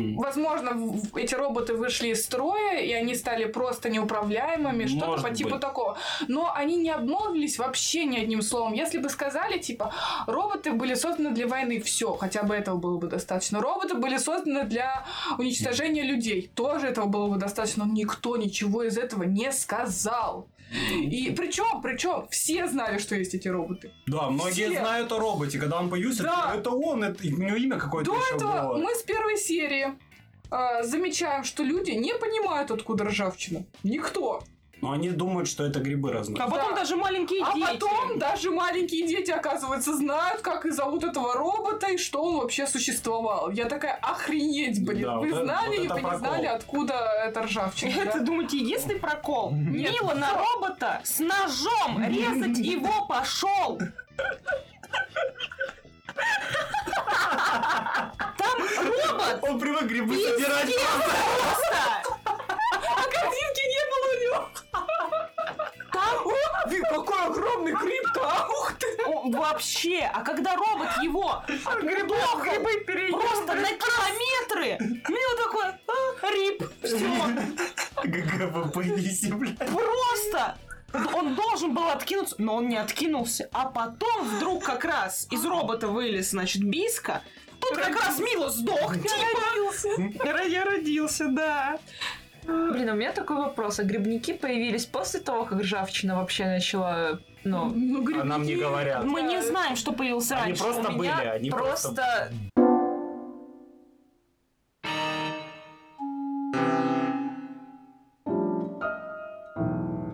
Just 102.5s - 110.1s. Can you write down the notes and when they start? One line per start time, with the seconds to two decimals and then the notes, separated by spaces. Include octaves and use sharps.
102.57 B3 C4 D4 F4
104.85 D#3 G3 D#4 A4 D5 D#5 A#5 E6
106.00 C#4
106.53 C3 E3 C4
108.26 F3 G3 A3 C#4 D4
108.81 D#5 E5 D#6 F6
109.56 B1 E2 A2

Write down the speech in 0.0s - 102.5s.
возможно, эти роботы вышли из строя, и они стали просто неуправляемыми, что-то по типу быть. такого. Но они не обмолвились вообще ни одним словом. Если бы сказали, типа, роботы были созданы для войны, все, хотя бы этого было бы достаточно. Роботы были созданы для уничтожения людей, тоже этого было бы достаточно. Но никто ничего из этого не сказал. И причем, причем, все знали, что есть эти роботы. Да, многие Все. знают о роботе. Когда он появился, Да. это, он, это, у него имя какое-то До еще этого было. мы с первой серии э, замечаем, что люди не понимают, откуда ржавчина. Никто. Но они думают, что это грибы разносят. А потом Да. даже маленькие А дети. потом даже маленькие дети, оказывается, знают, как и зовут этого робота и что он вообще существовал. Я такая, охренеть, блин. Да, вы вот это- знали, вот и это вы не знали, откуда это ржавчина. Это, да? думаете, единственный прокол? Нет. Мила на робота с ножом резать его пошел. Там робот Он привык грибы собирать. просто. А картинки не было у него. Ты какой огромный гриб-то, а? Ух ты! О, вообще. А когда робот его отгребал просто на километры, Мила такой, «А, RIP, все. GGWP easy, блядь. Просто он должен был откинуться, но он не откинулся. А потом вдруг как раз из робота вылез, значит, Биска. Тут как раз Мила сдох, типа. Я родился, да. Блин, у меня такой вопрос. А грибники появились после того, как ржавчина вообще начала, ну... Ну, А нам не грибники- говорят. Мы не знаем, что появился Они раньше. просто у были, меня они просто...